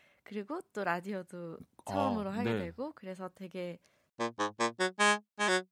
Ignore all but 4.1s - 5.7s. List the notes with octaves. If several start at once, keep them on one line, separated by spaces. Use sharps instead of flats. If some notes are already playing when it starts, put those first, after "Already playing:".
A#2
G#2
A#2
F#3
G#3
G#3
F#3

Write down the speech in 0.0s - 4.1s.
그리고 또 라디오도 처음으로 아, 하게 네. 되고 그래서 되게